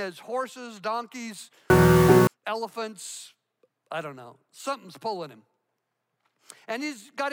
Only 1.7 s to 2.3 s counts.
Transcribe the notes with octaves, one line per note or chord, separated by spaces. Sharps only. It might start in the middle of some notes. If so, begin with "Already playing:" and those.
Already playing: E2 B2 F#3 F#6
B2 F#3